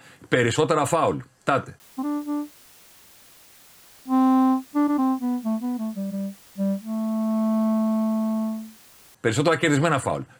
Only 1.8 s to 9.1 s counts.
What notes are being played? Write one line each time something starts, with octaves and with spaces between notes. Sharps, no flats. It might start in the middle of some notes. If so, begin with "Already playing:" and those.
C4
D4
D4
C4
D4
D4
C4
B3
A3
B3
A3
G3
G3
G3
A3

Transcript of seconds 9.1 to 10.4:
Περισσότερα κερδισμένα φάουλ.